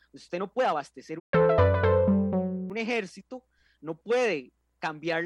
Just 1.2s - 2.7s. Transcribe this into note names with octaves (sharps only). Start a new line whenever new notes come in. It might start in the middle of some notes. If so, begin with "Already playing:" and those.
E3 A4 C5
E5
F#2 B4 D5
B4
F#2 A4 C5
G3
F#3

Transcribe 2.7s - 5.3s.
un ejército, no puede cambiar